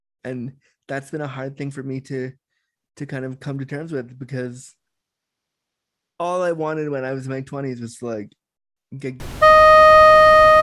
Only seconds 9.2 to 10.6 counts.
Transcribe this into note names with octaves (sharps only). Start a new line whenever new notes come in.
D#5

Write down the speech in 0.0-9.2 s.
And that's been a hard thing for me to to kind of come to terms with because all I wanted when I was in my twenties was to like get